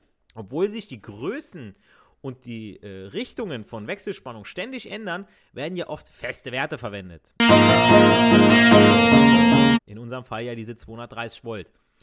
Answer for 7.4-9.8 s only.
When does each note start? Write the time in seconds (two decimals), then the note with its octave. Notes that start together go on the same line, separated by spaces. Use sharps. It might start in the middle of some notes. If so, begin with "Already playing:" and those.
Already playing: A#3
7.49 G#2 F3 G#3 D#4
7.69 A#1
7.89 G#2 F3 G#3 D#4
8.10 A#1
8.30 G#2 F3 G#3 D#4
8.50 A#1 A#3
8.71 G#2 F3 G#3 D#4
8.90 F1
9.11 D#2 C#3 G#3
9.32 F1
9.51 D#2 C#3 G#3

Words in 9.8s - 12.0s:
In unserem Fall ja diese 230 Volt.